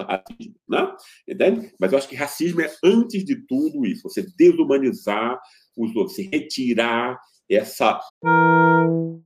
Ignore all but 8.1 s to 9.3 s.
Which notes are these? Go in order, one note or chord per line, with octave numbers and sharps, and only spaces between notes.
E3 A#4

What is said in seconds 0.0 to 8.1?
racismo, né? Entende? Mas eu acho que racismo é, antes de tudo, isso. Você desumanizar os outros, se retirar essa,